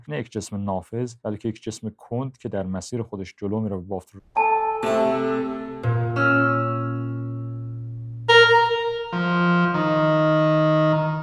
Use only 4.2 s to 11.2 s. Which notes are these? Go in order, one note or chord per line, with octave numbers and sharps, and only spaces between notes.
A4 G#5 A5
C3 A3 E4
A#2
C#4 E6 F6
A#4
F3
D#3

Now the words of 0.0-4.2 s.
نه یک جسم نافذ بلکه یک جسم کند که در مسیر خودش جلو میره و بافت رو